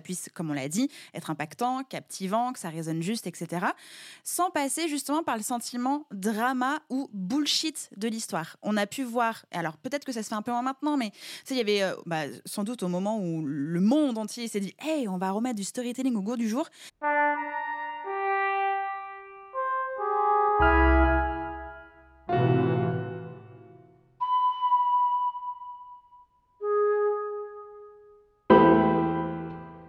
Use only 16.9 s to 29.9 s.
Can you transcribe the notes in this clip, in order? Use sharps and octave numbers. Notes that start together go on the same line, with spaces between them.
D4
A#5
G4
C5
G4 G#4
C2 E4 G#5 B5 F6
A2 C3 E3 F4 F#4
B5
G#4
E2 A3 G4 C5 B5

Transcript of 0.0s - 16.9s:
puisse, comme on l'a dit, être impactant, captivant, que ça résonne juste, etc., sans passer justement par le sentiment drama ou bullshit de l'histoire. On a pu voir, alors peut-être que ça se fait un peu moins maintenant, mais il y avait euh, bah, sans doute au moment où le monde entier s'est dit Hey, on va remettre du storytelling au goût du jour.